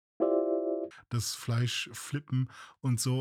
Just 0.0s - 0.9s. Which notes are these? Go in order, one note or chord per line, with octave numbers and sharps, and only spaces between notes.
E4 F4 G4 C5 D5 E5